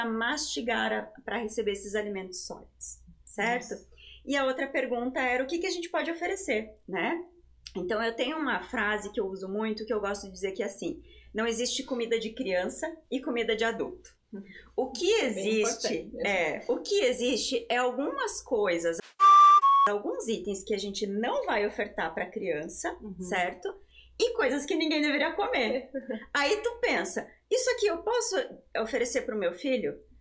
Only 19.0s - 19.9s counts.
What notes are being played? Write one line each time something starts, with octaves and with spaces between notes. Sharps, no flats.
D6
C#6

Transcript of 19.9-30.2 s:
alguns itens que a gente não vai ofertar para criança, uhum. certo? E coisas que ninguém deveria comer. Aí tu pensa, isso aqui eu posso oferecer para o meu filho?